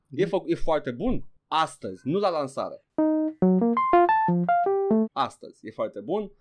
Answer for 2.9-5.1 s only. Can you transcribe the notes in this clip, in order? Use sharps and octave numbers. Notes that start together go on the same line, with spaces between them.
D#4
F#3
A#3
C6
F4
A5
F3
F5
G4
A3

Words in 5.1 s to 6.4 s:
Astăzi e foarte bun.